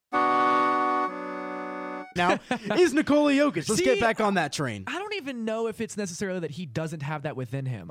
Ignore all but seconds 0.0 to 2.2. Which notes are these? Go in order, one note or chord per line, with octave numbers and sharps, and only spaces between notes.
B3 D4 F#4 F#5
F#3 B3 D4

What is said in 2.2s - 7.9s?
now, is Nikola Jokic. Let's See, get back on that train. I don't even know if it's necessarily that he doesn't have that within him.